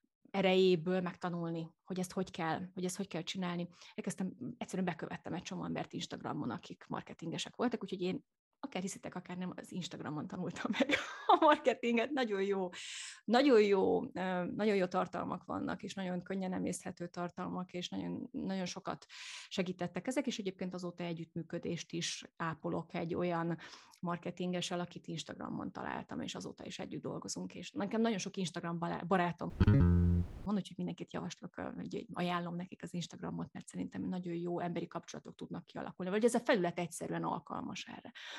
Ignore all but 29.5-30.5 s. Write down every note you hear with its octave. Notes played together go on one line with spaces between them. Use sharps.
F#2
G#2
C#3
F2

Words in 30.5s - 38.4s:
van, úgyhogy mindenkit javaslok, hogy ajánlom nekik az Instagramot, mert szerintem nagyon jó emberi kapcsolatok tudnak kialakulni, vagy ez a felület egyszerűen alkalmas erre.